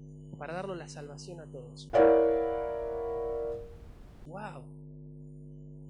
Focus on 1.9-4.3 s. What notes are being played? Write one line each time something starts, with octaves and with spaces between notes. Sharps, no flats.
E4 A#4 C#5 D5 F5 F#5